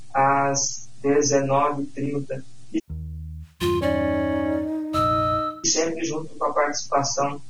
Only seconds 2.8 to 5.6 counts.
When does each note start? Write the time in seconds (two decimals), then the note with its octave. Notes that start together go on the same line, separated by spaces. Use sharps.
2.90 D#2
3.61 E2 G2 C#3 F4
3.82 C#4 D#4 D5
4.94 F1 A#1 D#5 E6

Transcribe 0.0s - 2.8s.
às 19h30, e